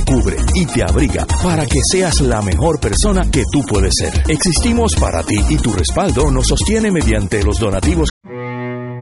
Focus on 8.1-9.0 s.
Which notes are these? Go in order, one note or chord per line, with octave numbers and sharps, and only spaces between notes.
B2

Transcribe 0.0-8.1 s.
cubre y te abriga para que seas la mejor persona que tú puedes ser. Existimos para ti y tu respaldo nos sostiene mediante los donativos